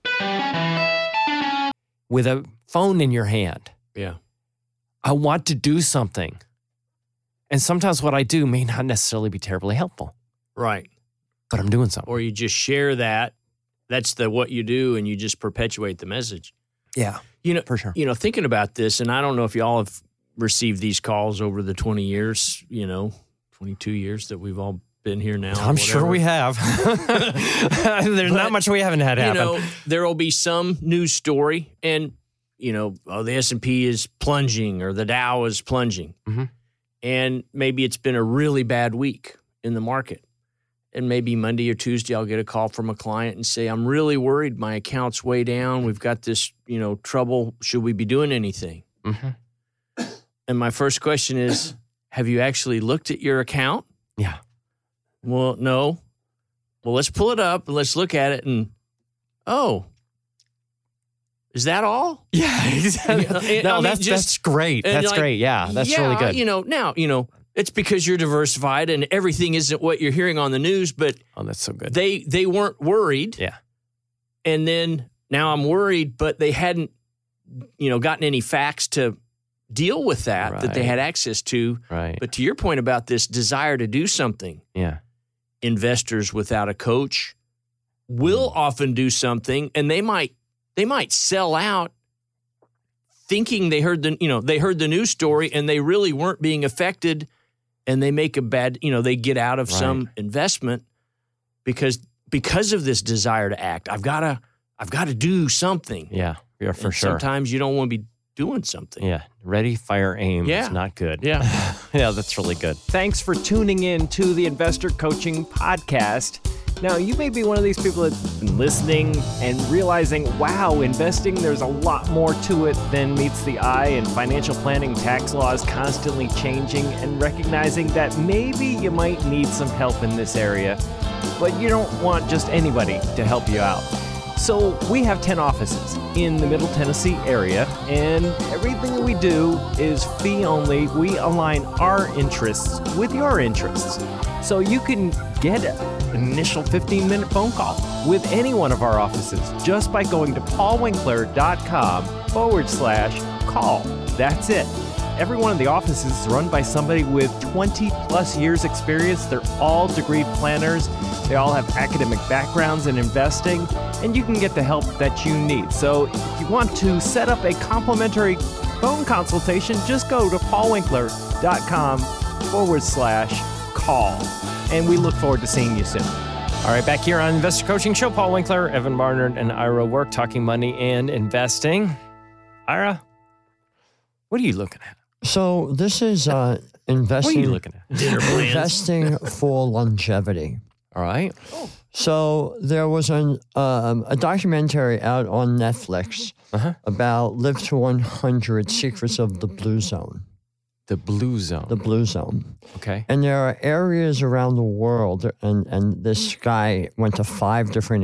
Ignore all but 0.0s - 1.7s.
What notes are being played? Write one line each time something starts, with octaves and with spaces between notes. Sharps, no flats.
B4
G3
C#4
E3
E5
A5
D4
C#4